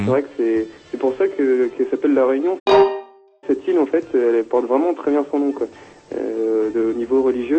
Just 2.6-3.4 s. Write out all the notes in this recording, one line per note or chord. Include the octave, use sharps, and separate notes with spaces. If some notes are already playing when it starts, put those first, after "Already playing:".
G4 D#5 A#5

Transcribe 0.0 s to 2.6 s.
vrai que c'est c'est pour ça que qu'elle s'appelle la Réunion.